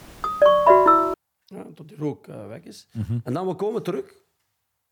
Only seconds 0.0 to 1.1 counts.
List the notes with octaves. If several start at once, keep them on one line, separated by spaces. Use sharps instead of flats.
D#6
D5 C#6
F#4 B4 D5 E5 B5
E4 E6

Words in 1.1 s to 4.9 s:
ja, tot die rook uh, weg is. En dan we komen terug.